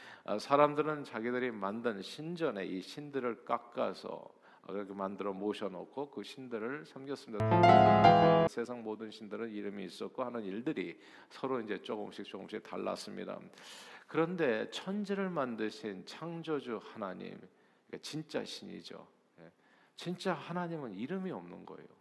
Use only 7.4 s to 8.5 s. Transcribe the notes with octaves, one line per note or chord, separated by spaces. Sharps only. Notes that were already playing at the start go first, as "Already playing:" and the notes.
Already playing: A2
F3
F5
G#3 E5 F#5
G#3
E3 F5 G5
E3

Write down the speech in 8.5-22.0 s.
세상 모든 신들은 이름이 있었고 하는 일들이 서로 이제 조금씩 조금씩 달랐습니다. 그런데 천지를 만드신 창조주 하나님, 그러니까 진짜 신이죠. 예. 진짜 하나님은 이름이 없는 거예요.